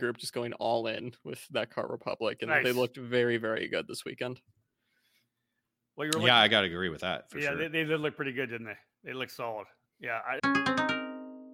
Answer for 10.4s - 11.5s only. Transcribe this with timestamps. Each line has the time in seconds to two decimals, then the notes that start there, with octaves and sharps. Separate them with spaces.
10.43 C#4
10.55 G#4
10.66 C4
10.77 D#4
10.89 A#4